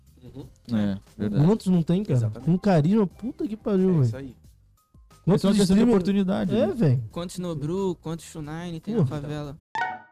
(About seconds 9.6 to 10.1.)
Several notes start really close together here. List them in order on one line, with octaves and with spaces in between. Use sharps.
A5 A#5 F#5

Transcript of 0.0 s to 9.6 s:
Uhum. É, verdade. Quantos não tem, cara? Exatamente. Com carisma, puta que pariu, É velho. isso aí. Isso é uma questão de oportunidade. É, né? velho. Quantos Nobru, quantos Shunine tem Pô, na favela?